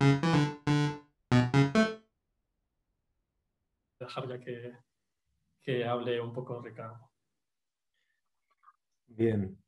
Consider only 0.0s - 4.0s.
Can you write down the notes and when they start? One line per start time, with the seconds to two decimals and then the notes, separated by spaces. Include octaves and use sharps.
0.01 C#3
0.23 E3
0.33 D3
0.66 D3
1.32 B2
1.54 C#3
1.75 A3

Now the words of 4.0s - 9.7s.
dejar ya que, que hable un poco Ricardo. Bien.